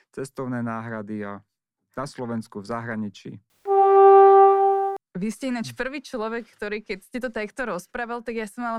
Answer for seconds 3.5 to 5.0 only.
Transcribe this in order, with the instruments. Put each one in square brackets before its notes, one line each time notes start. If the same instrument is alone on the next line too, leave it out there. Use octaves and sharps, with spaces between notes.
[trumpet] G4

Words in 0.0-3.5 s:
cestovné náhrady a na Slovensku, v zahraničí.